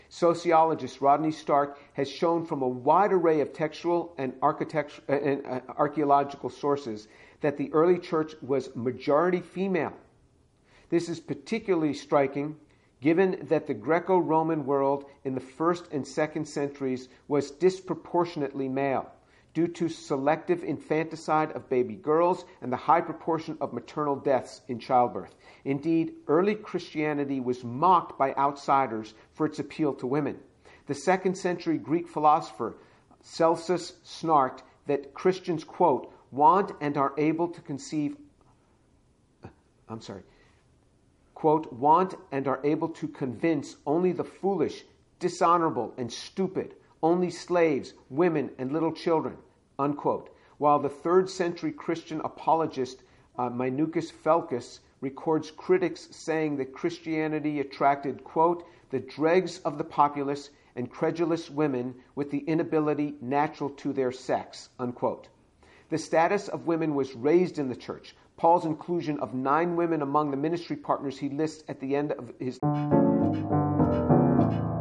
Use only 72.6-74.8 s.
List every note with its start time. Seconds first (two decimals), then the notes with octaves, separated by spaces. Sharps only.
72.63 D3
72.91 F3 A3 C#4
73.21 G#1
73.50 G2 D3
73.79 E1
74.09 E2 C#3 F3
74.38 A1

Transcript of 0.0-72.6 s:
Sociologist Rodney Stark has shown from a wide array of textual and, uh, and uh, archaeological sources that the early church was majority female. This is particularly striking given that the Greco Roman world in the first and second centuries was disproportionately male due to selective infanticide of baby girls and the high proportion of maternal deaths in childbirth. Indeed, early Christianity was mocked by outsiders for its appeal to women. The second century Greek philosopher Celsus snarked that Christians, quote, want and are able to conceive, uh, I'm sorry, quote, want and are able to convince only the foolish, dishonorable, and stupid only slaves, women, and little children, unquote. While the third century Christian apologist uh, Minucius Felix records critics saying that Christianity attracted, quote, the dregs of the populace and credulous women with the inability natural to their sex, unquote. The status of women was raised in the church, Paul's inclusion of nine women among the ministry partners he lists at the end of his